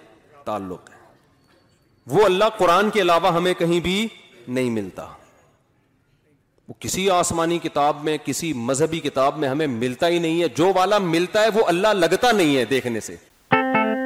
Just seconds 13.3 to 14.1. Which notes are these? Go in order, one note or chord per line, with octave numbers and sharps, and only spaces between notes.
C4 A4
A3 A4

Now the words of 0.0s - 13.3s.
تعلق ہے وہ اللہ قرآن کے علاوہ ہمیں کہیں بھی نہیں ملتا وہ کسی آسمانی کتاب میں کسی مذہبی کتاب میں ہمیں ملتا ہی نہیں ہے جو والا ملتا ہے وہ اللہ لگتا نہیں ہے دیکھنے سے